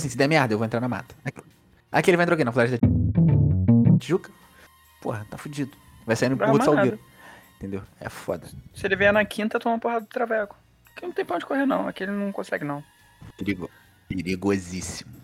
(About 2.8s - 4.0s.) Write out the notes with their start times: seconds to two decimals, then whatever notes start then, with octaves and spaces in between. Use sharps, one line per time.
2.83 G#1 E2 G#2 B3
3.15 F#1 E3
3.28 E2 A2 D3
3.51 F#2
3.68 A#2 A#3
3.85 A#2 D#3 F#3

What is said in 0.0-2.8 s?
assim, se der merda, eu vou entrar na mata. Aqui, ele vai entrar? Na Floresta da